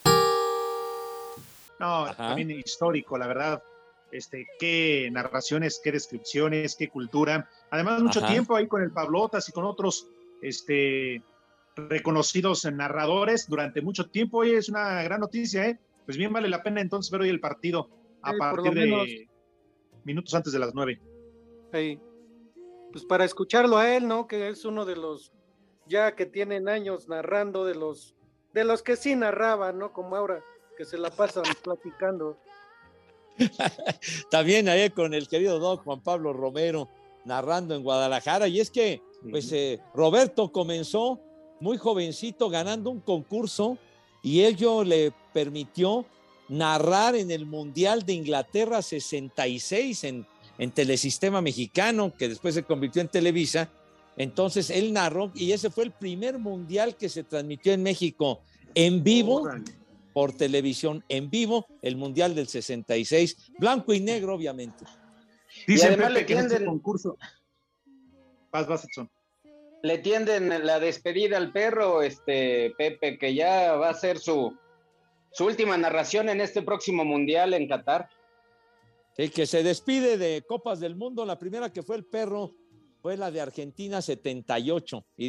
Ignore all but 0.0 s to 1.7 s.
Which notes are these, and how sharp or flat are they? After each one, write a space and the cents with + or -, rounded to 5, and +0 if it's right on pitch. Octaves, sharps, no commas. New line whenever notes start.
G4 +0 A#4 +0 G#5 +0